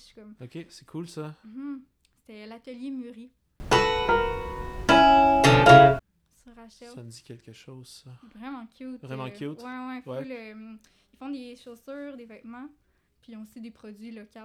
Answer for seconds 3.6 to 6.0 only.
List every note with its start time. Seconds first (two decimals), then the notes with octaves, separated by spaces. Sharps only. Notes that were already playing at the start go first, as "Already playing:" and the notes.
3.71 F#4 A4 B4
4.09 A#4
4.89 C#4 E4 G#5
5.44 B2 D3 F3
5.66 C#3 F#3 E4 F5